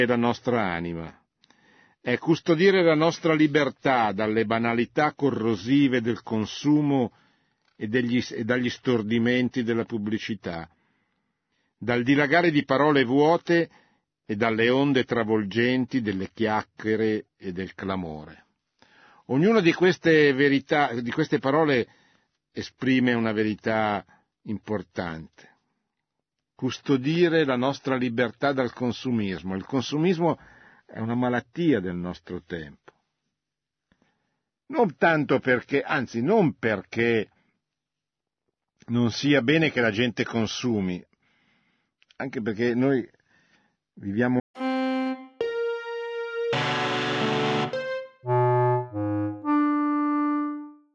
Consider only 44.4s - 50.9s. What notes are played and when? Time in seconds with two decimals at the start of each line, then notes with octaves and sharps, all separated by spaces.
44.58 C4
45.41 A#4
46.53 B2 D3 C#5
47.21 A3
47.73 C5
48.26 B2
48.91 G#2
49.45 D4